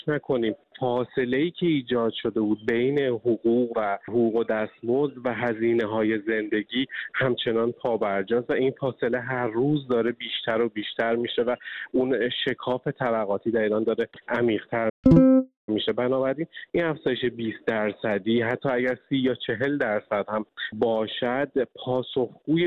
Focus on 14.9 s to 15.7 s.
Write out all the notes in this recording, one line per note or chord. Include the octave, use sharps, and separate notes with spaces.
C4
E3
C4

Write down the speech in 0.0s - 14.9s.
نکنیم فاصله ای که ایجاد شده بود بین حقوق و حقوق و دستمزد و هزینه های زندگی همچنان پابرجاست و این فاصله هر روز داره بیشتر و بیشتر میشه و اون شکاف طبقاتی در ایران داره عمیقتر